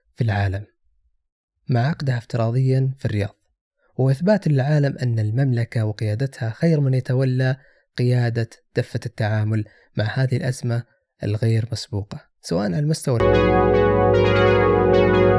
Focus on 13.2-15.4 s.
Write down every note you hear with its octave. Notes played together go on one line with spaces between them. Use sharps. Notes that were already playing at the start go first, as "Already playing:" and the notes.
Already playing: A#1 G#2 F#3 F#4 G#4 B4 C#5
G#4
F#4
A#4
G#4
F#4
G#4
F#4
G#4